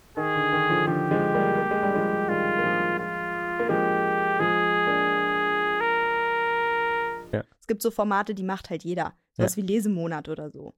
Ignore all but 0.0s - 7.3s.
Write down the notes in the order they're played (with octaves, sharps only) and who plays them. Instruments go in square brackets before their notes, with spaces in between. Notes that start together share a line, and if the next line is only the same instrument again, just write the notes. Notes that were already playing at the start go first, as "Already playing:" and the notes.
[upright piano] D#3 [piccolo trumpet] G#4
[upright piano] D3
D#3
D3 F3
[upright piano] D3 F3 [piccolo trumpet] G4
[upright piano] F3 G#3
G3 A#3
A#3
G#3
G3
F3 G#3
[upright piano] D#3 G3 [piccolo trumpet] F4
[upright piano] A#3
F3 G#3
[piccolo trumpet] F4
[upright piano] A#3
[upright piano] F3 G#3 [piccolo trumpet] G4
[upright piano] F3 G#3 [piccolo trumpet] G#4
[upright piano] A#3 D4
[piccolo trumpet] A#4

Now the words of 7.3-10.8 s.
Ja. Es gibt so Formate, die macht halt jeder. Sowas wie Lesemonat oder so.